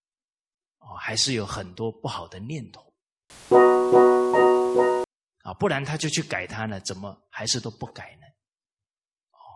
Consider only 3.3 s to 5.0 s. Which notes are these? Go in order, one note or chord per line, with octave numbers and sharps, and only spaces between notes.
F#4 B4 D#5 A#5
F#4 B4 D#5 A#5
F#4 B4 D#5 A#5
F#4 B4 D#5 A#5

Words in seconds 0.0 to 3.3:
哦，还是有很多不好的念头